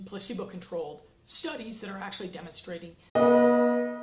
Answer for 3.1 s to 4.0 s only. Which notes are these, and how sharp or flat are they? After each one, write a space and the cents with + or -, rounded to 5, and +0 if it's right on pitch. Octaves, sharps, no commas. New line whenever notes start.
B3 -45 B4 -25 D#5 +0